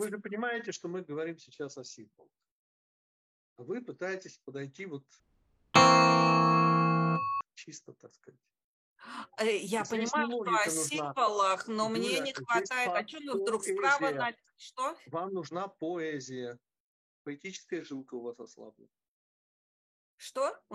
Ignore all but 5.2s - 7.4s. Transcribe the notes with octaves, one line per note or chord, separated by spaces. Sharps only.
E3 A#3 C4 C#6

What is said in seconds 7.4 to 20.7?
чисто, так сказать. Э, я здесь понимаю, что о символах, но Юля, мне не хватает. А что вдруг справа на... Что? Вам нужна поэзия. Поэтическая жилка у вас ослабла. Что? У